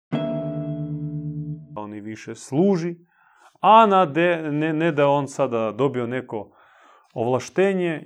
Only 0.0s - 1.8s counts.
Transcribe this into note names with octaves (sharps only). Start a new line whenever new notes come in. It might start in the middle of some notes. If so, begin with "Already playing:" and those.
D#2 D3 A#3 B4 E5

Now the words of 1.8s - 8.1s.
on i više služi, a na ne, ne da on sada dobio neko ovlaštenje